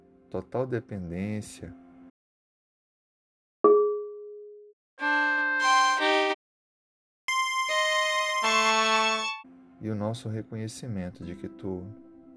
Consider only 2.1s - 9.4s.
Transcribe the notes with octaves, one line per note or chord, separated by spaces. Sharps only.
G#4
D4 C5
G5 C6
D#4 G4
C6
D#5
A3 A5 C#6